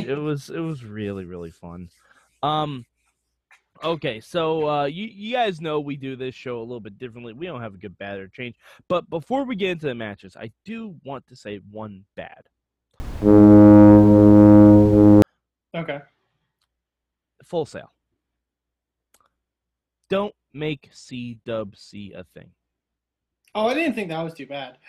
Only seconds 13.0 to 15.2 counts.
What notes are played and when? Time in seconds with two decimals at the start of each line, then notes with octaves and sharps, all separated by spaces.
13.24 G#2
14.06 G#2
14.89 G#2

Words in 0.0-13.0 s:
it was it was really really fun. Um okay, so uh you you guys know we do this show a little bit differently. We don't have a good bad or change. But before we get into the matches, I do want to say one bad.